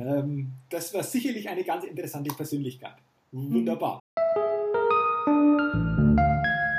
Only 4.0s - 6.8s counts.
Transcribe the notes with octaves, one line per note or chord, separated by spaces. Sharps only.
E5
G#4
A#4
D#6
D4
F6
A1
D2
F5
G#6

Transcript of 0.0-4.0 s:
Ähm, das war sicherlich eine ganz interessante Persönlichkeit. Wunderbar.